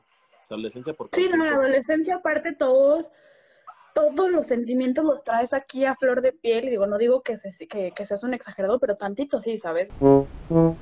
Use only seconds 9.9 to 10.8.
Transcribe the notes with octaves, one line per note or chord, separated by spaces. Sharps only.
C#3
E3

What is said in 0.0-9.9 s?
O sea, adolescencia porque... Sí, no, la adolescencia aparte todos, todos los sentimientos los traes aquí a flor de piel. Y digo, no digo que, se, que, que seas un exagerado, pero tantito sí, ¿sabes?